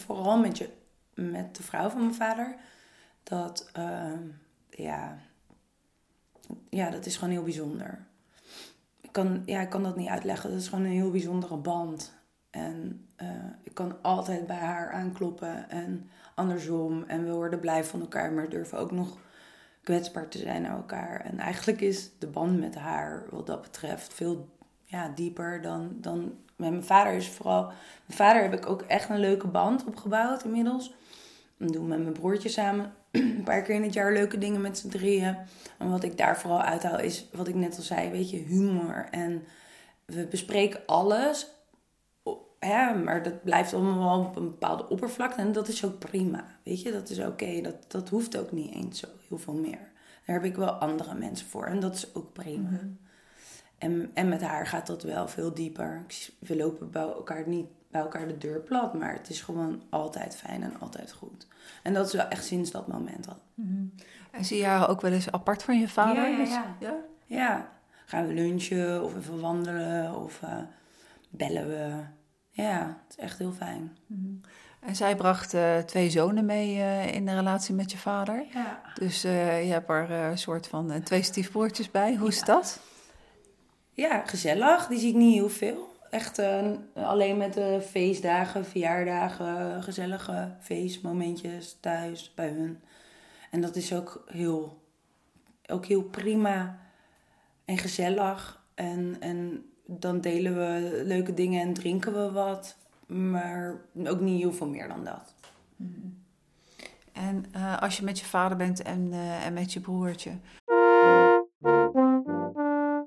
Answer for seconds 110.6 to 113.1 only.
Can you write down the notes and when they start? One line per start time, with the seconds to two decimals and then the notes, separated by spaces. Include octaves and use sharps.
110.70 F4 A#4
111.01 G2 F3 C4
111.64 D2 D3 A#3 F4 A#4
111.95 C4
112.26 G2 F3 A#3 D4
112.57 D4